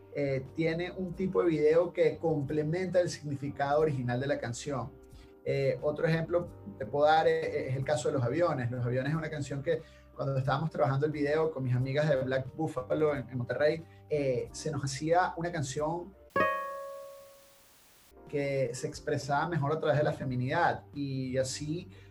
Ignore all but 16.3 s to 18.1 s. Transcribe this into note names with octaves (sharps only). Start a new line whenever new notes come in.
C#5 D#5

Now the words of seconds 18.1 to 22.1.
que se expresaba mejor a través de la feminidad y así